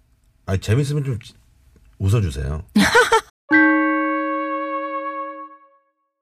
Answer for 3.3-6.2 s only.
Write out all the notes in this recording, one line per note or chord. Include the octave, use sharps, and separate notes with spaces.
D#4 C#5 G6 B6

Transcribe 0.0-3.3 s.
아니 재밌으면 좀 웃어주세요.